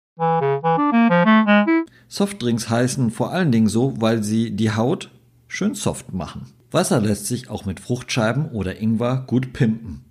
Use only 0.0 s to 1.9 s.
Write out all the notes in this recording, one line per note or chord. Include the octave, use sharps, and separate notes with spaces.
E3
C#3
E3
D4
A#3
F3
A3
G#3
E4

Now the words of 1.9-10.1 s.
Softdrinks heißen vor allen Dingen so, weil sie die Haut schön soft machen. Wasser lässt sich auch mit Fruchtscheiben oder Ingwer gut pimpen.